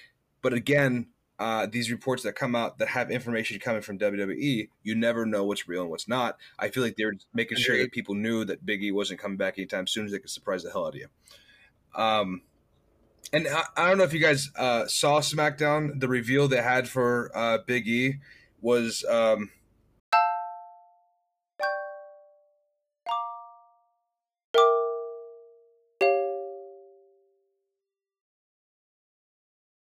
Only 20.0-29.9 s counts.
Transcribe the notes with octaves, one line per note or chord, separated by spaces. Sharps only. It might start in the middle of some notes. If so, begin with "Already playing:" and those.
F5 A5 E6 G6
D5 G5 C#6 G6
F5 A#5 D6
A#4 E5 G5 D6
G4 C#5 F5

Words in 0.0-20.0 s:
But again, uh, these reports that come out that have information coming from WWE, you never know what's real and what's not. I feel like they're making sure that people knew that Big E wasn't coming back anytime soon, as they could surprise the hell out of you. Um, and I, I, don't know if you guys uh, saw SmackDown. The reveal they had for uh, Big E was um,